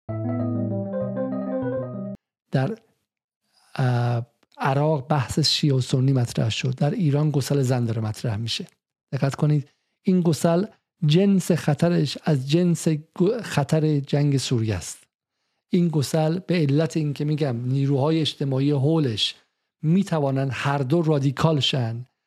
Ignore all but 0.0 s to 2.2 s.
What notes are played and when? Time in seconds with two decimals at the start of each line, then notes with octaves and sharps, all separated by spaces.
0.09 A2 E5
0.24 B3 E5
0.40 A2 D#5
0.55 G3
0.71 G3
0.86 G3
0.93 C5
1.01 B2 D#5
1.16 C4 C5
1.31 G3 D#5
1.42 D#5
1.47 C4
1.52 C5
1.62 B2 B4
1.72 C5
1.77 B2
1.83 D#5
1.93 G3